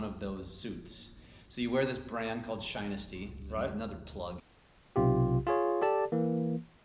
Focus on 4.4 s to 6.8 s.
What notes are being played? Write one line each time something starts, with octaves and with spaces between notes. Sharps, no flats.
B1 C3 F4 G4
F4 G#4 C#5
G4 A4 D5 A5
E3 A#3